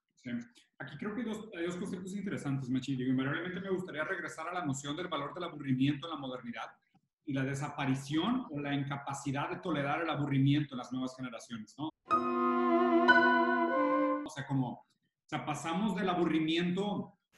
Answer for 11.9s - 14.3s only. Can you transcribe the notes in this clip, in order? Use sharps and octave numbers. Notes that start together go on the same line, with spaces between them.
B3 F4 D#6
B5 F#6
D4 C5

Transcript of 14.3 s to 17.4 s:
O sea, como, o sea, pasamos del aburrimiento